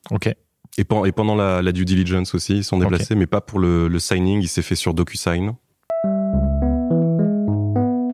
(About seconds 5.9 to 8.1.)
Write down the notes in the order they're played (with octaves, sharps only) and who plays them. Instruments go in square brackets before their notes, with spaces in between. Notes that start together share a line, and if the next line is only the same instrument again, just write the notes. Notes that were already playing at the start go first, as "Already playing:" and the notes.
Already playing: [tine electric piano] E5
G3
C#2
B3
E3
G#3
G#2
B3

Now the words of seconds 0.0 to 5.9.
Ok. Et, pen- et pendant la, la due diligence aussi, ils sont déplacés, mais pas pour le, le signing. Il s'est fait sur DocuSign.